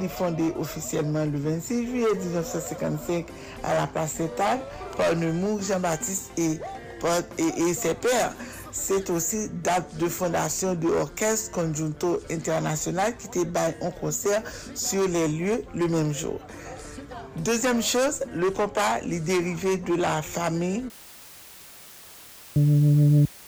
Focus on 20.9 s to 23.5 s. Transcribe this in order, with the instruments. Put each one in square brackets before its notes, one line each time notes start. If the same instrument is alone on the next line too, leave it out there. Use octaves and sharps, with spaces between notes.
[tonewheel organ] D3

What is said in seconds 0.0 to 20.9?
li fonde ofisyelman le 26 juye 1955 a la plase Tan, Paul Nemours, Jean-Baptiste et, et, et ses pères. C'est aussi date de fondation de Orkest Conjunto International qui te baille en concert sur les lieux le même jour. Deuxième chose, le compas est dérivé de la famille